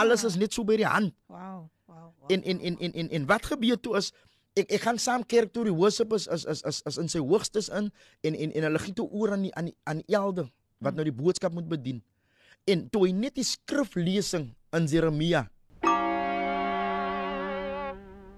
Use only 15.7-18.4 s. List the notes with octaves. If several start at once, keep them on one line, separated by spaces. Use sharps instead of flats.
G3 C#4 E4 F5 A#5 D6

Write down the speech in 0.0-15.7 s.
Alles is net so by die hand. Wow, wow. wow. En en en en en, en wat gebeur toe is ek ek gaan saam kerk toe die worship is is is is, is in sy hoogstes in en en en hulle gee toe oor aan die aan die aan die elde wat nou die boodskap moet bedien. En toe hy net die skriflesing in Jeremia